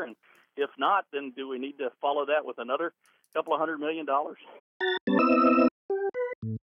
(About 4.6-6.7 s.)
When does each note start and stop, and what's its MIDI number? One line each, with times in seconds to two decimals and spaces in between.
4.81 4.97 66
4.81 4.97 82
4.81 4.97 93
5.07 5.18 55
5.07 5.18 59
5.07 5.18 61
5.07 5.18 81
5.19 5.68 59
5.19 5.68 60
5.19 5.68 64
5.19 5.68 75
5.19 5.68 88
5.90 6.09 67
6.14 6.33 71
6.42 6.56 45